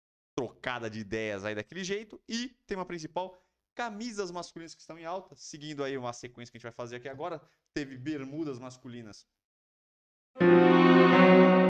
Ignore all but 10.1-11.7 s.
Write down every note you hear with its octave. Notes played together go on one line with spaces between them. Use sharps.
F3 C4 D#4 F#4
F#3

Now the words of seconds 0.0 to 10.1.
trocada de ideias aí daquele jeito. E tema principal, camisas masculinas que estão em alta. Seguindo aí uma sequência que a gente vai fazer aqui agora. Teve bermudas masculinas